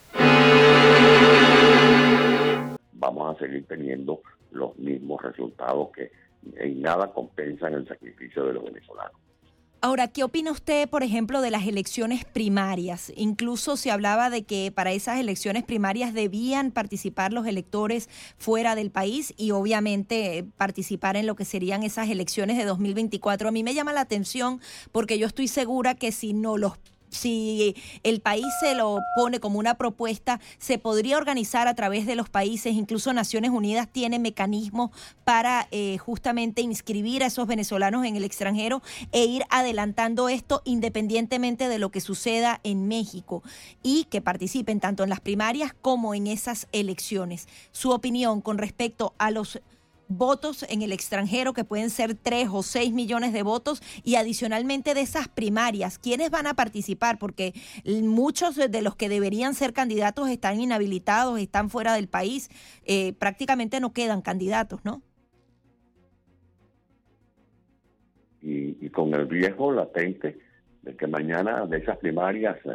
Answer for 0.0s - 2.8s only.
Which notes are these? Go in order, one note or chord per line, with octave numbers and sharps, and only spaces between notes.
D3 B3 C4 F4 G#4 F#5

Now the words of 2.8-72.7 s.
vamos a seguir teniendo los mismos resultados que en nada compensan el sacrificio de los venezolanos. Ahora, ¿qué opina usted, por ejemplo, de las elecciones primarias? Incluso se hablaba de que para esas elecciones primarias debían participar los electores fuera del país y obviamente eh, participar en lo que serían esas elecciones de 2024. A mí me llama la atención porque yo estoy segura que si no los si el país se lo pone como una propuesta, se podría organizar a través de los países, incluso Naciones Unidas tiene mecanismos para eh, justamente inscribir a esos venezolanos en el extranjero e ir adelantando esto independientemente de lo que suceda en México y que participen tanto en las primarias como en esas elecciones. Su opinión con respecto a los votos en el extranjero, que pueden ser 3 o 6 millones de votos, y adicionalmente de esas primarias, ¿quiénes van a participar? Porque muchos de los que deberían ser candidatos están inhabilitados, están fuera del país, eh, prácticamente no quedan candidatos, ¿no? Y, y con el riesgo latente de que mañana de esas primarias